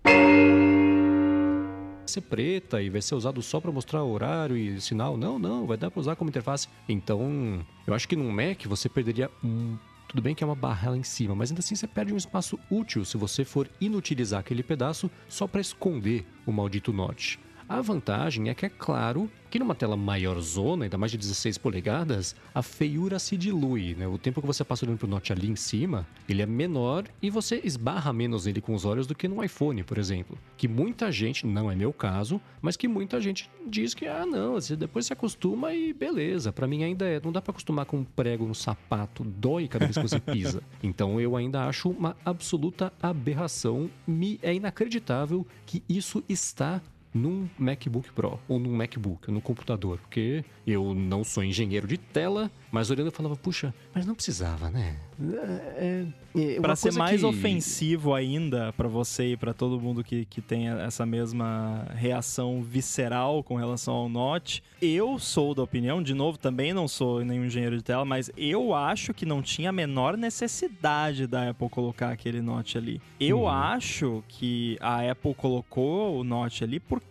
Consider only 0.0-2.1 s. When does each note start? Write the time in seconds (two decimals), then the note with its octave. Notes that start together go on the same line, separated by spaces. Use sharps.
0.05 G2 A#4 C#5 C7 D#7 E7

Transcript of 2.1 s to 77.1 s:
ser preta e vai ser usado só pra mostrar horário e sinal. Não, não, vai dar pra usar como interface. Então, eu acho que num Mac você perderia um tudo bem que é uma barra lá em cima, mas ainda assim você perde um espaço útil se você for inutilizar aquele pedaço só para esconder o maldito notch. A vantagem é que é claro que numa tela maior zona, ainda mais de 16 polegadas, a feiura se dilui, né? O tempo que você passa olhando pro notch ali em cima, ele é menor e você esbarra menos ele com os olhos do que no iPhone, por exemplo. Que muita gente, não é meu caso, mas que muita gente diz que, ah, não, você depois se acostuma e beleza. Pra mim ainda é, não dá pra acostumar com um prego no sapato, dói cada vez que você pisa. Então eu ainda acho uma absoluta aberração, me é inacreditável que isso está num MacBook Pro ou num MacBook, num computador, porque eu não sou engenheiro de tela, mas olhando eu falava, puxa, mas não precisava, né? É, é, uma Pra ser mais que- ofensivo ainda pra você e pra todo mundo que, que tem essa mesma reação visceral com relação ao Note, eu sou da opinião, de novo, também não sou nenhum engenheiro de tela, mas eu acho que não tinha a menor necessidade da Apple colocar aquele Note ali. Eu Uhum. acho que a Apple colocou o Note ali porque